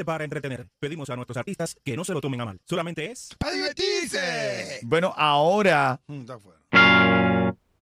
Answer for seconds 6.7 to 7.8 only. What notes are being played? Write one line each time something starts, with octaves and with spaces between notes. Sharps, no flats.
F#2 A#2 C#4 E4 F5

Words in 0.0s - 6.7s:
para entretener. Pedimos a nuestros artistas que no se lo tomen a mal. Solamente es... ¡A divertirse! Bueno, ahora Mm, Está fuera.